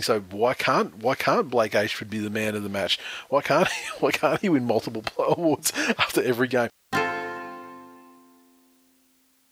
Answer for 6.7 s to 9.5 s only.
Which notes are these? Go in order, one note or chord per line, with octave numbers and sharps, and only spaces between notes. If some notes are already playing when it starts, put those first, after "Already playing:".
C4 F4 A4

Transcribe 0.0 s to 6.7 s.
So why can't why can't Blake Ashford be the man of the match? Why can't he, why can't he win multiple awards after every game?